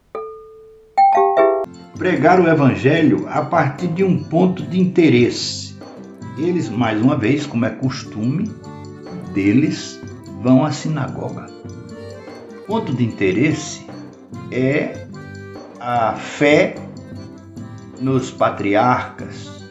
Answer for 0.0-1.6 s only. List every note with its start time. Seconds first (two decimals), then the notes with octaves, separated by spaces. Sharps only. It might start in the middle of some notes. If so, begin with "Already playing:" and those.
0.15 A4
0.98 G5
1.13 G4 F5 A5
1.37 E4 G4 G#4 B4 E5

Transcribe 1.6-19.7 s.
pregar o Evangelho a partir de um ponto de interesse eles, mais uma vez, como é costume deles, vão à sinagoga. Ponto de interesse é a fé nos patriarcas,